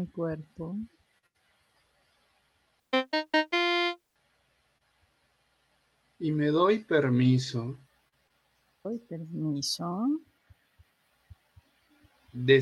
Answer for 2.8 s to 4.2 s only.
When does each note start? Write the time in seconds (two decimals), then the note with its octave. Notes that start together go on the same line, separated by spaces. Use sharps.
2.93 C4
3.13 D#4
3.34 D#4
3.53 F4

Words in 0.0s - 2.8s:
mi cuerpo.